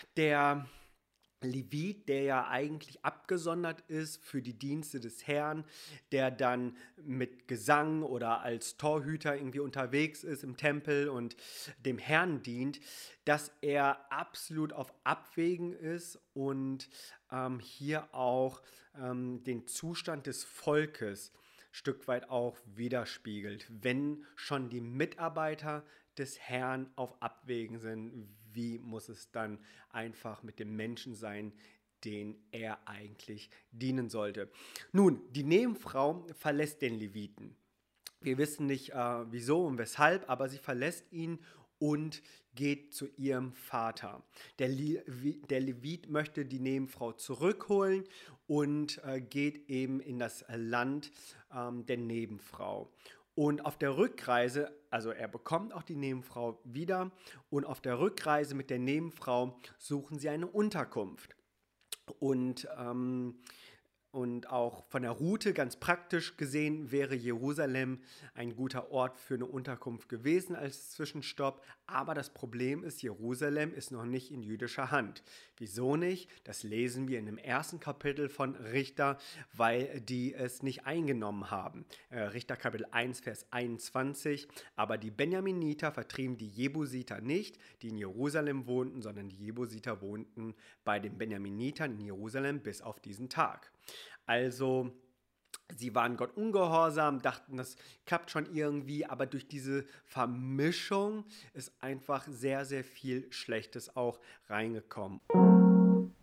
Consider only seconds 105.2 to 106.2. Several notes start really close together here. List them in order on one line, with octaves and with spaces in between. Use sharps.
A#4 F#3 C4 A3